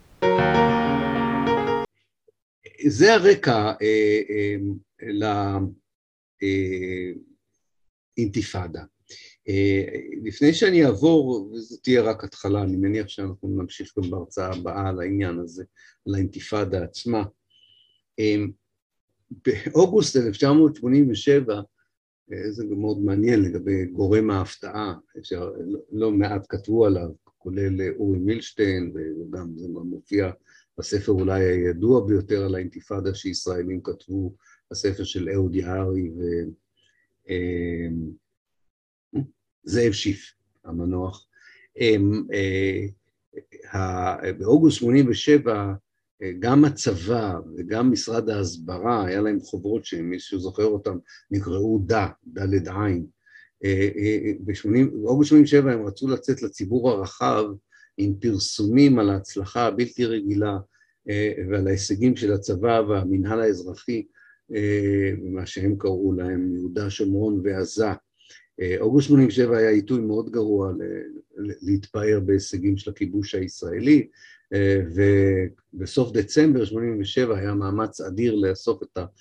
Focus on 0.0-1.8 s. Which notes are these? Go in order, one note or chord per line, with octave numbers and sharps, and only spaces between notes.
F#3 A#4
D#2
A#3 A#4
D#2
C#3
C#3
A#3
C#3
A#3 A#4
G#4
A#4